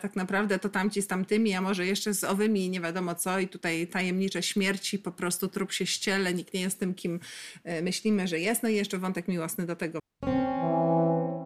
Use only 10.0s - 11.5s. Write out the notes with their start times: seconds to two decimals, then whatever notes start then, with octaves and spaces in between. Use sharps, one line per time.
10.23 C4 C#4
10.60 E3